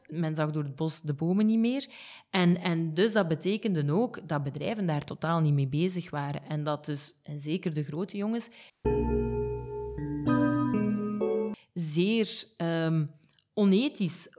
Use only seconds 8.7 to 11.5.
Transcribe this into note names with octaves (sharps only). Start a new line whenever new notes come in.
B1 B2 D3 A#3 G#4 A5
D3
B2 B3 D4 B5 D#6 G6
G#3
F#4 A4 C#5